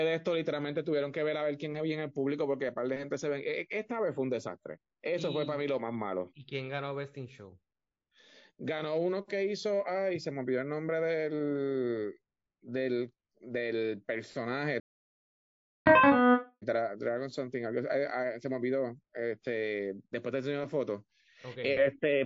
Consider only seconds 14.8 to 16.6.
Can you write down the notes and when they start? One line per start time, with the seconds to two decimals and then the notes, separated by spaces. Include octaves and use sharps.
15.87 D#4
15.95 C5
16.03 C#4
16.12 B3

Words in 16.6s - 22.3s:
Dragon Something, se me olvidó, este, después te enseño la foto. Este,